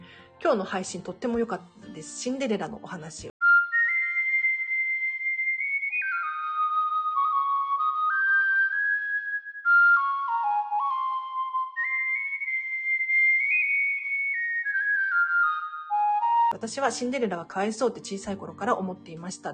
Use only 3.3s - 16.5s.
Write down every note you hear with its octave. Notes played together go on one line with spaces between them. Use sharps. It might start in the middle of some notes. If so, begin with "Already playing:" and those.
F6
A#6
C7
C7
C#7
C#7
D#7
G6
F6
D#6
C#6
D#6
C#6
D#6
D#6
G6
G#6
F6
C#6
A#5
G#5
G#5
C#6
C6
C6
A#6
C7
C#7
C#7
C7
C7
C#7
D#7
C#7
C#7
A#6
G#6
G6
G#6
G6
F6
F6
D#6
G#5
A#5